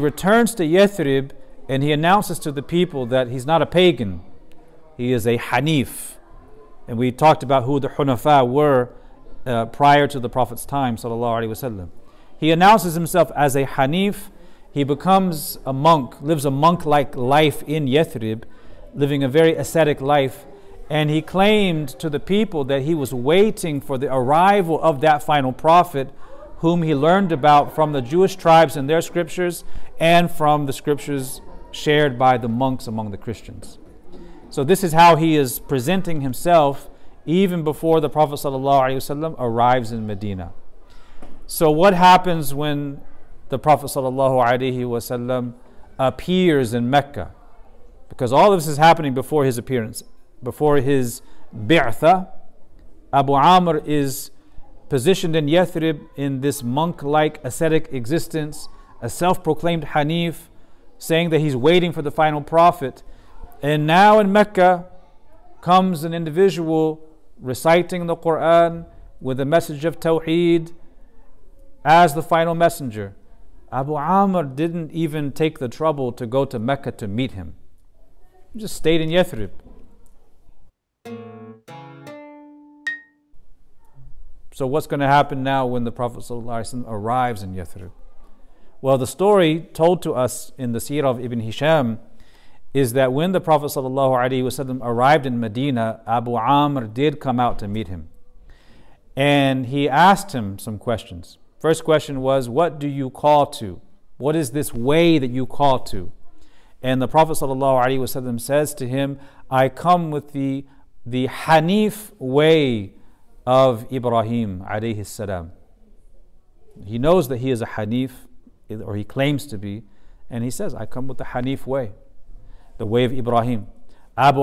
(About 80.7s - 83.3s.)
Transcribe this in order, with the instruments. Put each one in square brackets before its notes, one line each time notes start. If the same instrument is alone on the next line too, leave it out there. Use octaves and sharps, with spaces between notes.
[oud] A2 A#3
C#3 E3
D4
[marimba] A#6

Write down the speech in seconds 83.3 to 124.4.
So, what's going to happen now when the Prophet ﷺ arrives in Yathrib? Well, the story told to us in the Seerah of Ibn Hisham is that when the Prophet ﷺ arrived in Medina, Abu Amr did come out to meet him. And he asked him some questions. First question was, What do you call to? What is this way that you call to? And the Prophet ﷺ says to him, I come with the, the Hanif way of Ibrahim salam. He knows that he is a Hanif, or he claims to be, and he says, I come with the Hanif way the way of Ibrahim. Abu